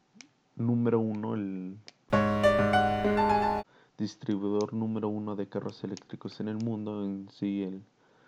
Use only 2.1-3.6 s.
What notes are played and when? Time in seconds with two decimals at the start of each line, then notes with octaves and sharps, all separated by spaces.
2.13 G#2 C#5
2.43 D5
2.59 G#2
2.73 F#5
3.04 G#3
3.17 A5
3.29 G#5
3.42 A5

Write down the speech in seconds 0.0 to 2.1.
número uno, el